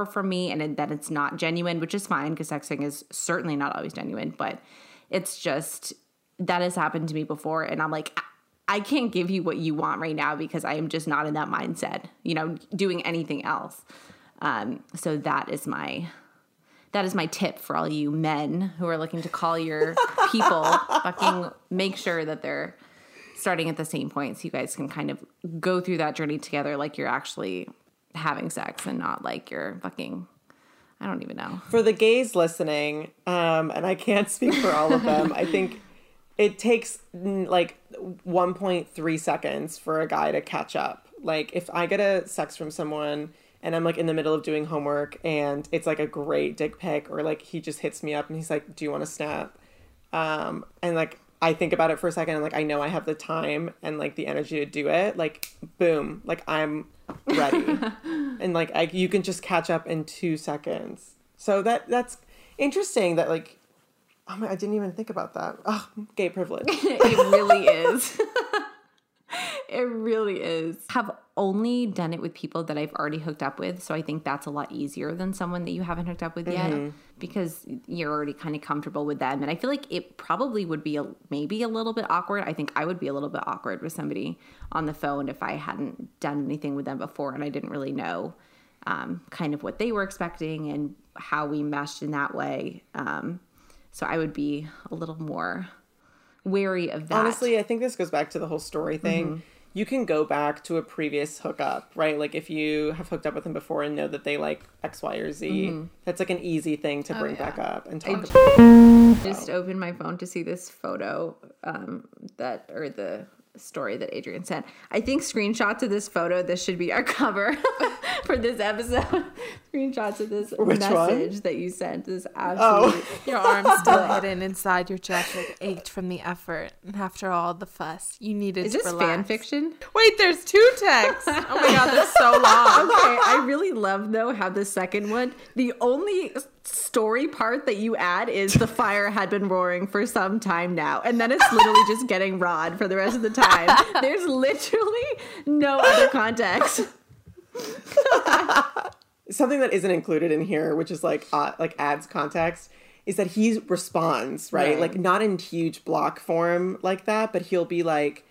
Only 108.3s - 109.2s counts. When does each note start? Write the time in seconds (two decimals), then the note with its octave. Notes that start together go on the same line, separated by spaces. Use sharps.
108.35 C5
108.47 C#5
108.58 A#3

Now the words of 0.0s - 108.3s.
from me and then it's not genuine which is fine because sexting is certainly not always genuine but it's just that has happened to me before and i'm like I- i can't give you what you want right now because i am just not in that mindset you know doing anything else um, so that is my that is my tip for all you men who are looking to call your people fucking make sure that they're starting at the same point so you guys can kind of go through that journey together like you're actually having sex and not like you're fucking I don't even know. For the gays listening, um, and I can't speak for all of them, I think it takes like 1.3 seconds for a guy to catch up. Like if I get a sex from someone and I'm like in the middle of doing homework and it's like a great dick pic or like he just hits me up and he's like, "Do you want to snap?" Um, and like I think about it for a second and like I know I have the time and like the energy to do it. Like boom, like I'm ready, and like I, you can just catch up in two seconds. So that that's interesting. That like oh my, I didn't even think about that. Oh, gay privilege. it really is. it really is. Have only done it with people that I've already hooked up with, so I think that's a lot easier than someone that you haven't hooked up with yet because you're already kind of comfortable with them. And I feel like it probably would be a, maybe a little bit awkward. I think I would be a little bit awkward with somebody on the phone if I hadn't done anything with them before and I didn't really know um, kind of what they were expecting and how we meshed in that way. Um, so I would be a little more wary of that. Honestly, I think this goes back to the whole story thing. You can go back to a previous hookup, right? Like if you have hooked up with them before and know that they like X, Y, or Z, that's like an easy thing to bring yeah. back up and talk I about.